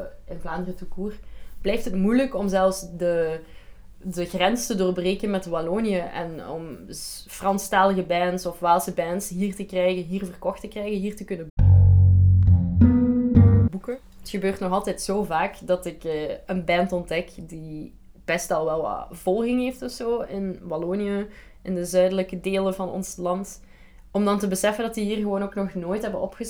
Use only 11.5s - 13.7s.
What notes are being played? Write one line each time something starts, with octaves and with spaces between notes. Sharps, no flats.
F#1
F2
A#3 B3
D2 G2 A#3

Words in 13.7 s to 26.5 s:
boeken. Het gebeurt nog altijd zo vaak dat ik uh, een band ontdek die best al wel wat volging heeft of zo in Wallonië, in de zuidelijke delen van ons land. Om dan te beseffen dat die hier gewoon ook nog nooit hebben